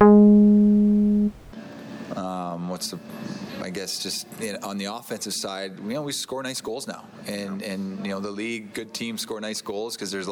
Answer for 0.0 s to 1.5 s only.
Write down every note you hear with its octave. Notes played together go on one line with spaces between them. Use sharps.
G#3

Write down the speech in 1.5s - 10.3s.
Um, what's the I guess just you know, on the offensive side, you know, we score nice goals now, and and you know the league, good teams score nice goals because there's a